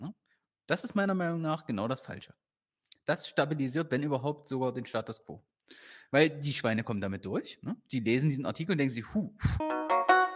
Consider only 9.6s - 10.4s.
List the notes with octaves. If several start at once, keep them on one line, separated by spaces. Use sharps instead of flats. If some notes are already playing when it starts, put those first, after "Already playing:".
Already playing: D#4
B2
F#3 A#3
B2 F#4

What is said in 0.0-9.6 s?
Das ist meiner Meinung nach genau das Falsche. Das stabilisiert, wenn überhaupt, sogar den Status quo. Weil die Schweine kommen damit durch, ne? die lesen diesen Artikel und denken sich, huh,